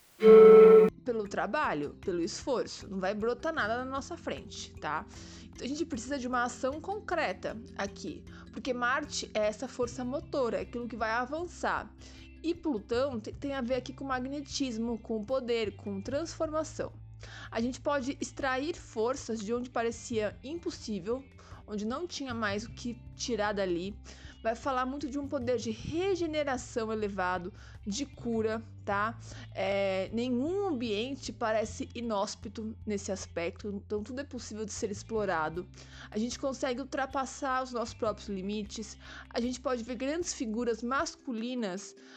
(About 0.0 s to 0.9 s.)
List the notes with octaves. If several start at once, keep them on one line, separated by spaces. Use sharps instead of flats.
F#3 G#3 A4